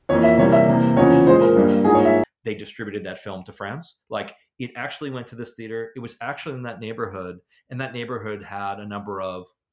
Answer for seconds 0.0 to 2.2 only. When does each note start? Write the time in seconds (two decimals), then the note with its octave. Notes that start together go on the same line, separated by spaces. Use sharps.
0.09 F2 E3 A#3 C#5
0.23 E5
0.38 C3 E3 G3 A#3 C#5
0.52 E5
0.68 C3 E3 A#3
0.97 E2 C#3 F3 C#5
1.27 A#2 G#3 C5
1.42 A#4
1.56 G2 G3 A#3
1.84 G#2 F3 A#3 G#4
1.95 C#5
2.05 E5